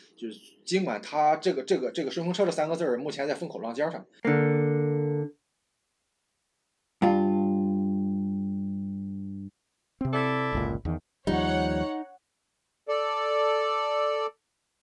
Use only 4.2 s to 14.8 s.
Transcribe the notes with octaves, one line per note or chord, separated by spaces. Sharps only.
D3 A#3
G2 F4
C3 C4
E4 A4 D5
G1 C#2 A#2
E2 D#3
D#2 F3 G3 D#4 C#5 F#5
A4 D5